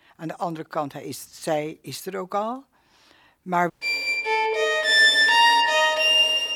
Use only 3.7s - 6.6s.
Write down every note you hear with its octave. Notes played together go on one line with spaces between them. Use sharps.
D7
A4
D#5
A6
A#5
D#5
F7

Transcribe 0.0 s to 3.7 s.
Aan de andere kant, hij is, zij is er ook al. Maar